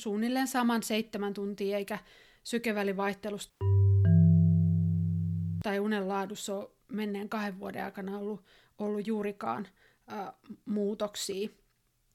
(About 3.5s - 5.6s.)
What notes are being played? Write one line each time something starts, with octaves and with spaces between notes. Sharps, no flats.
G2
E3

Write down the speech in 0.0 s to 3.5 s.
suunnilleen saman seitsemän tuntia, eikä sykevälivaihtelusta